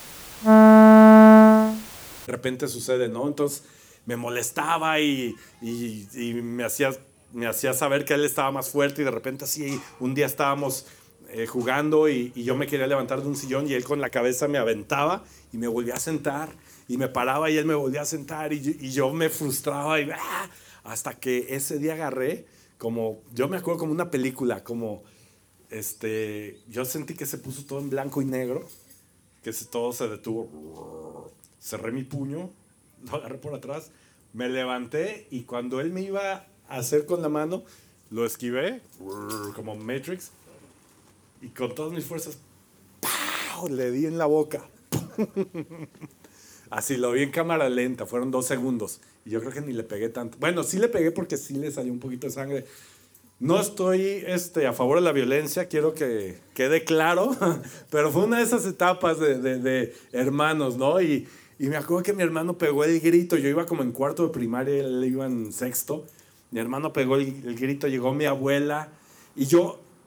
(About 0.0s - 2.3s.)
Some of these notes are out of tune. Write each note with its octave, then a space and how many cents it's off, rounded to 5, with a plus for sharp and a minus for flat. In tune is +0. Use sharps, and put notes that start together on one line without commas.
A3 -15